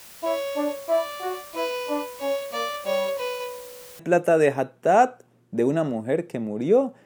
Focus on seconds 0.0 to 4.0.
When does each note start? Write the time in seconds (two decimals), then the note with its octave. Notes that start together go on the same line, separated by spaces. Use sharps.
0.23 E4 C#5
0.56 D4
0.88 E4 D5
1.21 F#4
1.54 E4 B4
1.87 D4
2.19 C#4 C#5
2.52 A#3 D5
2.85 G3 C#5
3.18 B4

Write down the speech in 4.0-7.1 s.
plata de hatat de una mujer que murió,